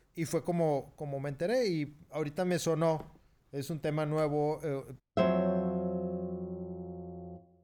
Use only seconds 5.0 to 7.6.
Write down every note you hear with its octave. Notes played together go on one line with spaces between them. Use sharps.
F2 F#3 C5 C#5 E5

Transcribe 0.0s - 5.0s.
Y fue como, como me enteré y ahorita me sonó es un tema nuevo, eh,